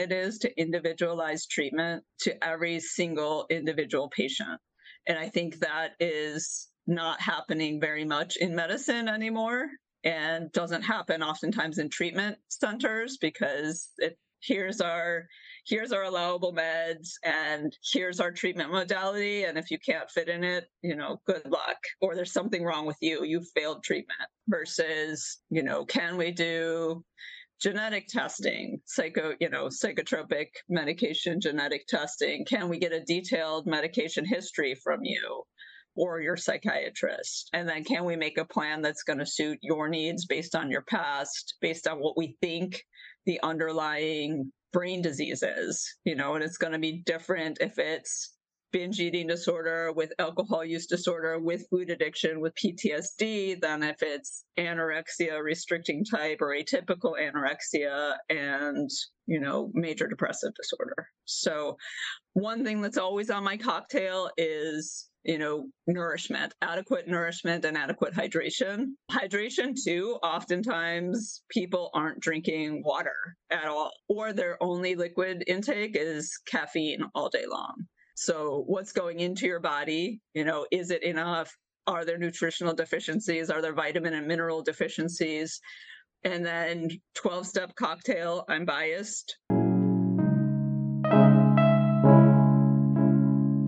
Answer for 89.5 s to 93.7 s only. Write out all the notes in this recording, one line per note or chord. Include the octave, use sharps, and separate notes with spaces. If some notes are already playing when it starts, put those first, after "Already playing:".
Already playing: A#2 F#3 C#4 E4 G#4
C#3 G#3 D#4
D#5
C#3 G#3 D#4 E5
E5
C#3 G#3 C#4 E4
C#3 G#3 C#4 E4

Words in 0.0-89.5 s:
it is to individualize treatment to every single individual patient. And I think that is not happening very much in medicine anymore and doesn't happen oftentimes in treatment centers because it here's our here's our allowable meds and here's our treatment modality. And if you can't fit in it you know good luck. Or there's something wrong with you. You failed treatment versus you know can we do genetic testing psycho you know psychotropic medication genetic testing? Can we get a detailed medication history from you or your psychiatrist? And then can we make a plan that's going to suit your needs based on your past, based on what we think the underlying brain diseases, you know, and it's going to be different if it's binge eating disorder with alcohol use disorder with food addiction with PTSD than if it's anorexia restricting type or atypical anorexia and you know major depressive disorder. So one thing that's always on my cocktail is you know, nourishment, adequate nourishment and adequate hydration. Hydration too, oftentimes people aren't drinking water at all, or their only liquid intake is caffeine all day long. So what's going into your body, you know, is it enough? Are there nutritional deficiencies? Are there vitamin and mineral deficiencies? And then 12 step cocktail, I'm biased